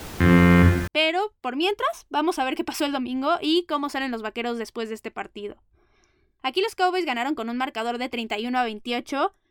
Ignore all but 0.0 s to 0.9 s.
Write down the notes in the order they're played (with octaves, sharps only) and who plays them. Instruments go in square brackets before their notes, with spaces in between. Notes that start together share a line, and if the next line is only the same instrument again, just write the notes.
[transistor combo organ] F2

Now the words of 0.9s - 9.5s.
pero por mientras vamos a ver qué pasó el domingo y cómo salen los vaqueros después de este partido. Aquí los Cowboys ganaron con un marcador de 31 a 28